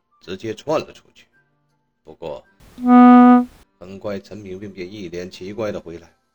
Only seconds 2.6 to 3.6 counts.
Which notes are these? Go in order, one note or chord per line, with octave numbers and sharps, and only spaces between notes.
B3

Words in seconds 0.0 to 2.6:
直接窜了出去。不过